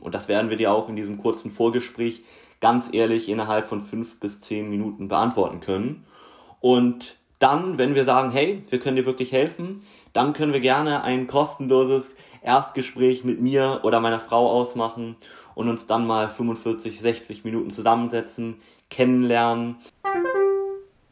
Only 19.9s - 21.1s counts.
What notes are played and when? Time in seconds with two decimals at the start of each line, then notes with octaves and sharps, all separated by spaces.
20.04 G4
20.14 F4
20.24 C5
20.34 G4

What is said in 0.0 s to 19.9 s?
Und das werden wir dir auch in diesem kurzen Vorgespräch ganz ehrlich innerhalb von fünf bis zehn Minuten beantworten können. Und dann, wenn wir sagen, hey, wir können dir wirklich helfen, dann können wir gerne ein kostenloses Erstgespräch mit mir oder meiner Frau ausmachen und uns dann mal 45, 60 Minuten zusammensetzen, kennenlernen.